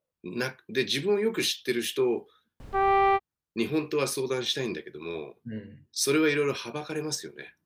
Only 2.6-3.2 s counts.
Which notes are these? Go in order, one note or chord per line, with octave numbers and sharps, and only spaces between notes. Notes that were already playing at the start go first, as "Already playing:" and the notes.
G4